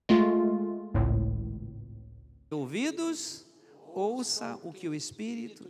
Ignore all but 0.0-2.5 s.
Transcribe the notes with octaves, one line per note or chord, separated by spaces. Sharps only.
G#3 A3 F4
G#1 C#2 A2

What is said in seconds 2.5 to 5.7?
ouvidos, ouça o que o Espírito